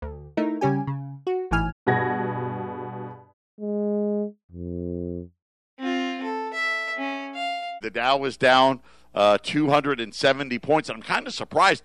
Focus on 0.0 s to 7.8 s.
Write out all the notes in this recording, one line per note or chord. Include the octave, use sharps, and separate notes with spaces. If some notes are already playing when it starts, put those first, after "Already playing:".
D2
A3 D#4 E4 A#4
C#3 G3 C#4 G4 G#5
C#3
F#4
G#1 A2 E3 G#5 F6
G2 B2 G#4 F#5 G#6 A#6
G#3
F2
C4 F4
A4
E5
C#4
F5